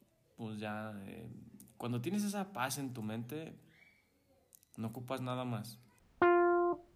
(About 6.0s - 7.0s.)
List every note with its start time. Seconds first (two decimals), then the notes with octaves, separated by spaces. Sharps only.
6.22 F4